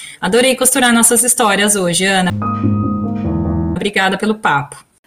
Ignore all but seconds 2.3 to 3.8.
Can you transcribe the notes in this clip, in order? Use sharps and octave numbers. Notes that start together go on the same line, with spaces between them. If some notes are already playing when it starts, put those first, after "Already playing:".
Already playing: G#2
A#3 D#6
G#2
G#2
A#3
E2
E2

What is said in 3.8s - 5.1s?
Obrigada pelo papo.